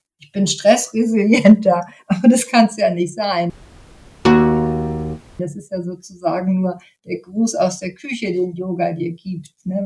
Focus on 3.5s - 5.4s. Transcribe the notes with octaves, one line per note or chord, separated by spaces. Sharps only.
D#2 F#4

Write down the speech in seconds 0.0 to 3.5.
ich bin stressresilienter. Aber das kann es ja nicht sein.